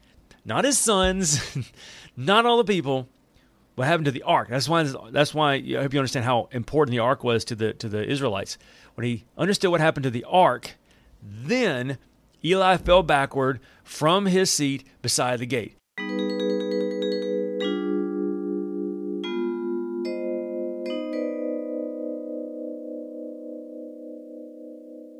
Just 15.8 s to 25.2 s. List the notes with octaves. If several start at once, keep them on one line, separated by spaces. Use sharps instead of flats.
G3 B3 D#4 G#4
B4
G#4
B4
G#4
B4
G#4
B4
G#4
B4
G#4
B4
G#4
G3 D4 F4 G#4
G#3 B3 F4
C5 D#5
B3 D#4 C5 D#5
B4 D5